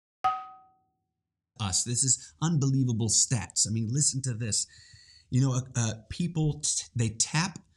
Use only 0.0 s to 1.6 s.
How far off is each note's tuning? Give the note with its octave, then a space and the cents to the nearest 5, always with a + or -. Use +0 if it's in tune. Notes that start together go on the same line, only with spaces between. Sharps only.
F#5 +35 D#6 +20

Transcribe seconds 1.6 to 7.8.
us. This is unbelievable stats. I mean, listen to this. You know, uh, people t- they tap